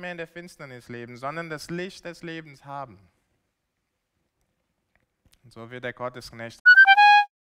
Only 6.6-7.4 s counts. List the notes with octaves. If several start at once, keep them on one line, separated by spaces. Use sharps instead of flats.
F#6
G6
G5
G#5